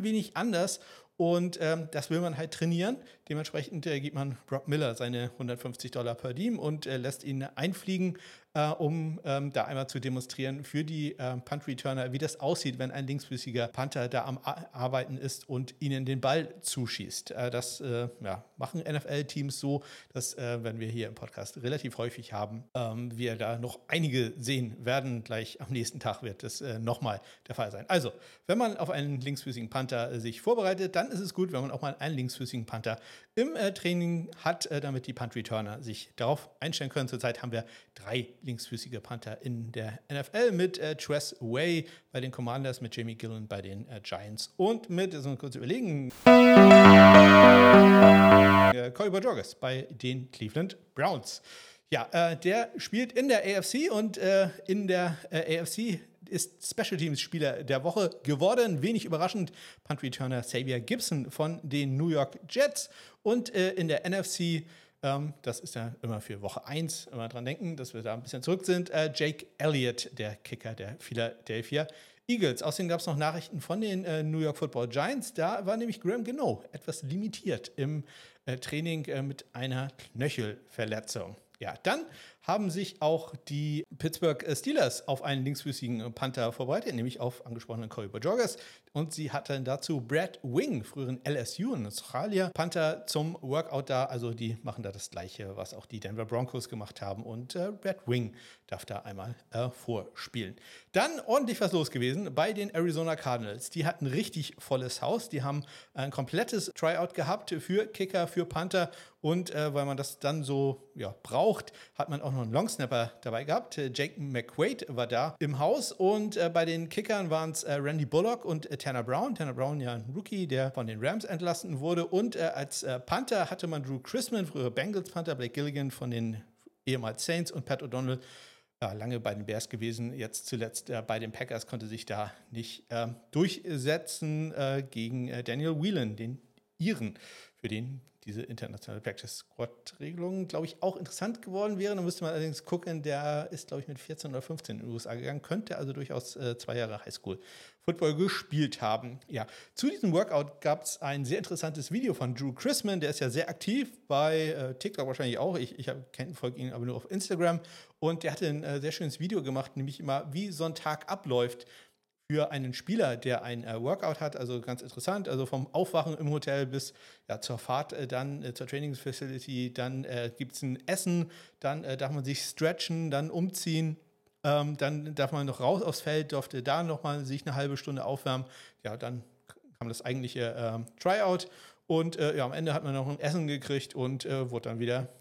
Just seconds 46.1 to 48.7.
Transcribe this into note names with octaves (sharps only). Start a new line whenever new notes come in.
B3 E5
G3
E5
G2
G2 D#5
B3
G3
G2 E5
G2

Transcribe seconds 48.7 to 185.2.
äh, Corey Bojorges bei den Cleveland Browns. Ja, äh, der spielt in der AFC und äh, in der äh, AFC ist Special Teams Spieler der Woche geworden. Wenig überraschend, Punt Returner Xavier Gibson von den New York Jets und äh, in der NFC ähm, das ist ja immer für Woche 1, immer dran denken, dass wir da ein bisschen zurück sind. Äh, Jake Elliott, der Kicker der Philadelphia Eagles. Außerdem gab es noch Nachrichten von den äh, New York Football Giants. Da war nämlich Graham Gino etwas limitiert im äh, Training äh, mit einer Knöchelverletzung. Ja, dann haben sich auch die Pittsburgh Steelers auf einen linksfüßigen Panther vorbereitet, nämlich auf angesprochenen Corey Bojorges. Und sie hatten dazu Brad Wing, früheren LSU in Australier, Panther zum Workout da. Also die machen da das Gleiche, was auch die Denver Broncos gemacht haben. Und äh, Brad Wing darf da einmal äh, vorspielen. Dann ordentlich was los gewesen bei den Arizona Cardinals. Die hatten richtig volles Haus. Die haben ein komplettes Tryout gehabt für Kicker, für Panther. Und äh, weil man das dann so ja, braucht, hat man auch auch noch einen Longsnapper dabei gehabt. Äh, Jake McQuaid war da im Haus und äh, bei den Kickern waren es äh, Randy Bullock und äh, Tanner Brown. Tanner Brown ja ein Rookie, der von den Rams entlassen wurde. Und äh, als äh, Panther hatte man Drew Chrisman, früher Bengals Panther, Blake Gilligan von den ehemals Saints und Pat O'Donnell ja, lange bei den Bears gewesen, jetzt zuletzt bei den Packers, konnte sich da nicht äh, durchsetzen gegen Daniel Whelan, den Iren, für den diese internationale Practice Squad-Regelung, glaube ich, auch interessant geworden wäre. Da müsste man allerdings gucken, der ist, glaube ich, mit 14 oder 15 in den USA gegangen, könnte also durchaus äh, zwei Jahre Highschool-Football gespielt haben. Ja, zu diesem Workout gab es ein sehr interessantes Video von Drew Chrisman, der ist ja sehr aktiv bei äh, TikTok wahrscheinlich auch. Ich, ich folge ihn aber nur auf Instagram. Und der hatte ein äh, sehr schönes Video gemacht, nämlich immer, wie so ein Tag abläuft für einen Spieler, der ein äh, Workout hat, also ganz interessant, also vom Aufwachen im Hotel bis ja, zur Fahrt äh, dann äh, zur Trainingsfacility, dann äh, gibt es ein Essen, dann äh, darf man sich stretchen, dann umziehen, ähm, dann darf man noch raus aufs Feld, durfte da nochmal sich eine halbe Stunde aufwärmen, ja, dann kam das eigentliche ähm, Tryout und äh, ja, am Ende hat man noch ein Essen gekriegt und wurde dann wieder